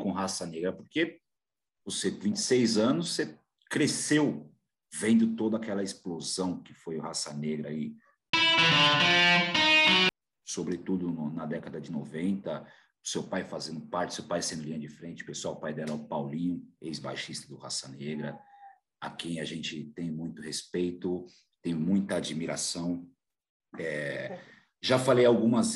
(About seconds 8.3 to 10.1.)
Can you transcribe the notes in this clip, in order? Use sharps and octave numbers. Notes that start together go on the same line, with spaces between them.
E4
E3
D3
F3
D#4
F#3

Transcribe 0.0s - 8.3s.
com raça negra? Porque você, 26 anos, você cresceu vendo toda aquela explosão que foi o Raça Negra aí,